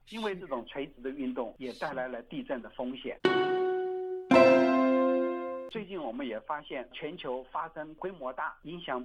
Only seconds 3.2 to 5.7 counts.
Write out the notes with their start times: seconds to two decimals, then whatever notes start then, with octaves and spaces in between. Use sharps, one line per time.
3.25 F#4
4.31 C4 F4 C5 E5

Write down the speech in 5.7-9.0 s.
最近我们也发现，全球发生规模大、影响。